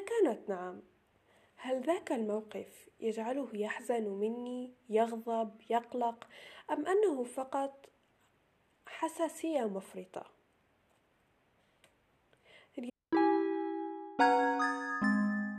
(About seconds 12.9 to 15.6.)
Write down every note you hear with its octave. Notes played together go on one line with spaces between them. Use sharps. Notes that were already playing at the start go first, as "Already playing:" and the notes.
E4 G4 G#5
C#4 B4 F#5 A#5 F#6 G#6
D#6 G#6 A6
G#3 C4 A6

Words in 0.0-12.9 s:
كانت نعم هل ذاك الموقف يجعله يحزن مني يغضب يقلق أم أنه فقط حساسية مفرطة؟ هل